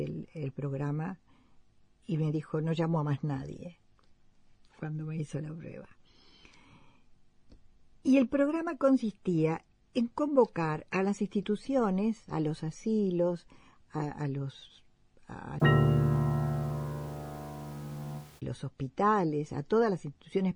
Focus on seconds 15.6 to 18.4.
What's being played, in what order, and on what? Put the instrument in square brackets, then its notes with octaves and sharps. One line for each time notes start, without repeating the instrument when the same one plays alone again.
[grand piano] D2 A#2 G4 E6 A#6 F7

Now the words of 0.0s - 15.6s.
el, el programa y me dijo, no llamo a más nadie cuando me hizo la prueba. Y el programa consistía en convocar a las instituciones, a los asilos, a, a, los, a